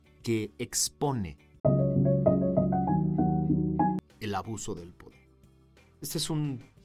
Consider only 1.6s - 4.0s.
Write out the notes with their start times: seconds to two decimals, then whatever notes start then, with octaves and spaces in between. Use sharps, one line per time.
1.65 C#2 C#3 F#3 D#5
1.78 C#5
1.95 C#2 C#3 F#3
2.05 C#5
2.26 C#2 C#3 F#3 D#5
2.41 C#5
2.57 C#2 C#3 F#3 D#5
2.72 F#5
2.87 D#2 D#3 F#3 G#5
3.18 D#2 D#3 F#3 F#5
3.49 D#2 D#3 F#3
3.79 D#3 F#3 G#5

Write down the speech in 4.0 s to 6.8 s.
el abuso del poder. Este es un